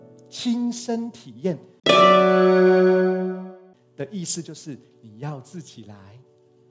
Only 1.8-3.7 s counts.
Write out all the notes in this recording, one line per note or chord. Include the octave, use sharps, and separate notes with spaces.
F#3 D5 E5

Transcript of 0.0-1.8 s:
亲身体验